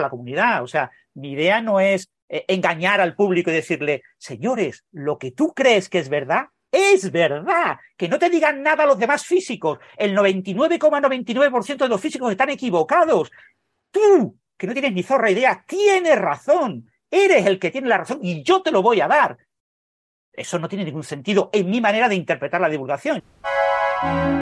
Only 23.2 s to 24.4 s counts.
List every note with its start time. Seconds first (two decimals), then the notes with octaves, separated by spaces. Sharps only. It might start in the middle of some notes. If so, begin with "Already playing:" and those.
23.44 C#5 E5 F#5 G#5 B5 C6
24.02 E2 C#4 G5 B6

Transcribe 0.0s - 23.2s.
la comunidad. O sea, mi idea no es eh, engañar al público y decirle, señores, lo que tú crees que es verdad, es verdad. Que no te digan nada los demás físicos. El 99,99% de los físicos están equivocados. Tú, que no tienes ni zorra idea, tienes razón. Eres el que tiene la razón y yo te lo voy a dar. Eso no tiene ningún sentido en mi manera de interpretar la divulgación.